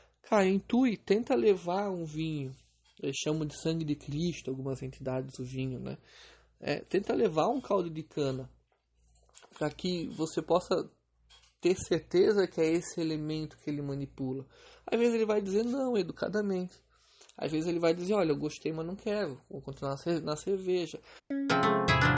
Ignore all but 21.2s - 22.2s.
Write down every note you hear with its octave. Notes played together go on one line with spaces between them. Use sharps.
C#4
C3 F3 C4 G#4
G#3 A3 G#4
E2 A2 C3 E4 G#4 E5
F3 F#3 D4